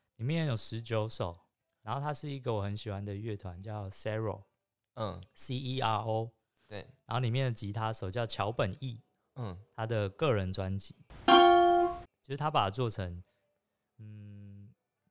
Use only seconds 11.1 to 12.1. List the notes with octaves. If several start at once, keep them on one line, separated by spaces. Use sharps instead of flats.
F4 G5 C#6